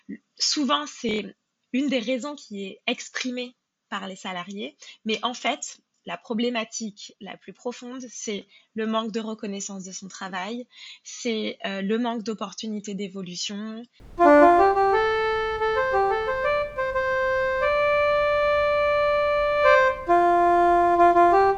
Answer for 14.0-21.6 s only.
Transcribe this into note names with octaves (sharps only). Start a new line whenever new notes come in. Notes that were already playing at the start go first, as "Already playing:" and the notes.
F4
D4
F4
G4
G4
A4
A4
C5
G4
A4
C5
D5
C5
C5
D5
C5
F4
F4
F4
G4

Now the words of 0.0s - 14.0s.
souvent c'est une des raisons qui est exprimée par les salariés mais en fait la problématique la plus profonde, c'est le manque de reconnaissance de son travail, c'est euh, le manque d'opportunités d'évolution,